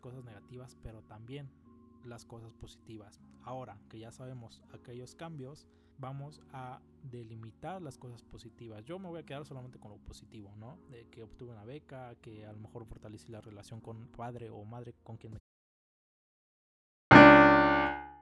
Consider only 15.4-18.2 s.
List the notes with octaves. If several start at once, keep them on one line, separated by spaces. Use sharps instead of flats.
C#2 D4